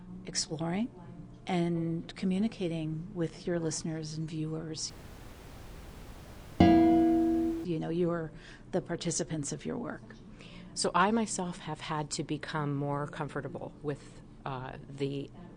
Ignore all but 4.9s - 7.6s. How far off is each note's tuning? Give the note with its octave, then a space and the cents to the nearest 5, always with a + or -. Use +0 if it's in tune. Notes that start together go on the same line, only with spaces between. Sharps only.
B3 -35 E4 +0 F5 +0